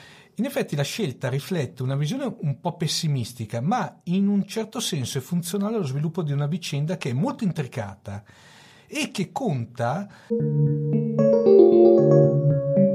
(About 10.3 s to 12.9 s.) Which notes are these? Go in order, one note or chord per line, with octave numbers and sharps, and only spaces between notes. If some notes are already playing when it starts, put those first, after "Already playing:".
Already playing: A3 A#4
D3
D3
A3
A3 C#5
A#4
A3 G4
F4
A3 F4
G4
D3 C#5
C#5
C#3
C#3
G3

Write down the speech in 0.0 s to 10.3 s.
In effetti la scelta riflette una visione un po' pessimistica, ma in un certo senso è funzionale allo sviluppo di una vicenda che è molto intricata e che conta